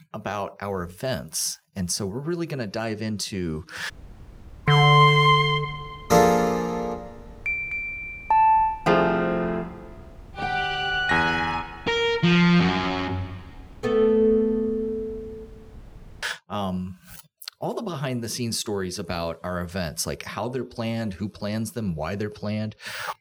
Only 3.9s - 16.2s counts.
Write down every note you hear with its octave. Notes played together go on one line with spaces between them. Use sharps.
D3 C6
F3 A#3 D4 F4 G#4 A4
D7
D7
A5
C2 F3 A3 C4 G#4
D2 G4 F#5 F#6
E2 G#5 A#6
A#4
F3
F#2
A3 B3 A4